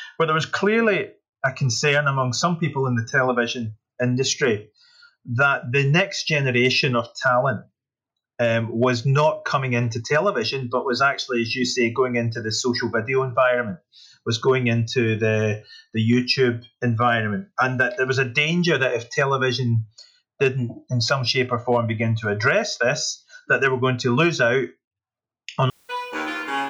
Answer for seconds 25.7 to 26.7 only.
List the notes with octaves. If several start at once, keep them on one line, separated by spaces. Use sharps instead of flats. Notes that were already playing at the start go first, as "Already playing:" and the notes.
B4
D#2
F4
C#3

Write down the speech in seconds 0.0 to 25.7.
where there was clearly a concern among some people in the television industry that the next generation of talent um, was not coming into television, but was actually, as you say, going into the social video environment, was going into the the YouTube environment, and that there was a danger that if television didn't, in some shape or form, begin to address this, that they were going to lose out on